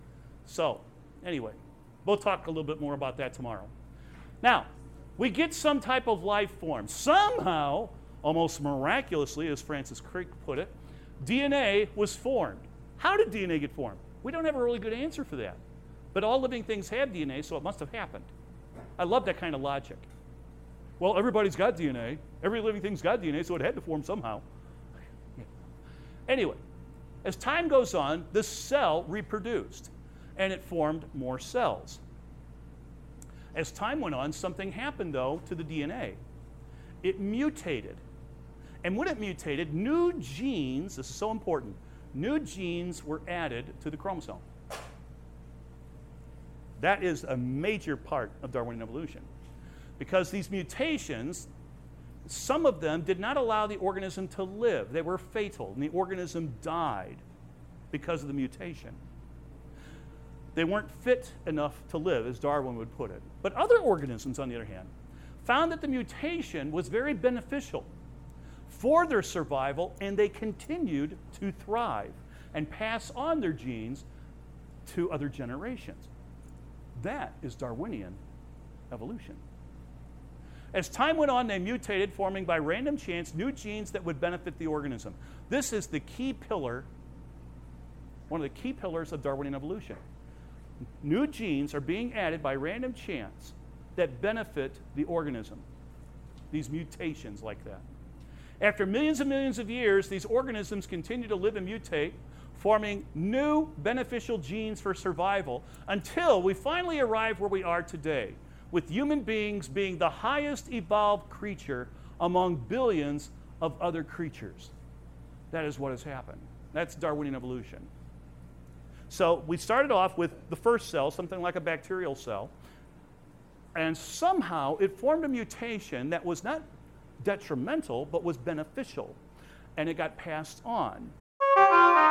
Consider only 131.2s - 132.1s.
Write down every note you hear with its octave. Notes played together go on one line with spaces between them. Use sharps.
C#5
G4
F4
D#4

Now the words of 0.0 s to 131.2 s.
So, anyway, We'll talk a little bit more about that tomorrow. Now, we get some type of life form. Somehow, almost miraculously, as Francis Crick put it, DNA was formed. How did DNA get formed? We don't have a really good answer for that. But all living things have DNA, so it must have happened. I love that kind of logic. Well, everybody's got DNA. Every living thing's got DNA, so it had to form somehow. Anyway, as time goes on, the cell reproduced and it formed more cells. As time went on, something happened though to the DNA. It mutated. And when it mutated, new genes, this is so important, new genes were added to the chromosome. That is a major part of Darwinian evolution. Because these mutations, some of them did not allow the organism to live. They were fatal, and the organism died because of the mutation. They weren't fit enough to live, as Darwin would put it. But other organisms, on the other hand, found that the mutation was very beneficial for their survival, and they continued to thrive and pass on their genes to other generations. That is Darwinian evolution. As time went on, they mutated, forming by random chance new genes that would benefit the organism. This is the key pillar, one of the key pillars of Darwinian evolution new genes are being added by random chance that benefit the organism. These mutations, like that. After millions and millions of years, these organisms continue to live and mutate, forming new beneficial genes for survival until we finally arrive where we are today, with human beings being the highest evolved creature among billions of other creatures. That is what has happened. That's Darwinian evolution. So we started off with the first cell, something like a bacterial cell, and somehow it formed a mutation that was not detrimental, but was beneficial. And it got passed on.